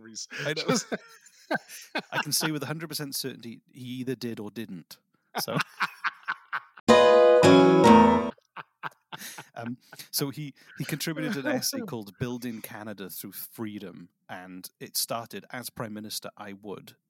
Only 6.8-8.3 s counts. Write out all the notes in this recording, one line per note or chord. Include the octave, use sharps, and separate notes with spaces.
F4 G#4 B4 D#5
E3 F#3 C#4 C#5
E2 A3 A#4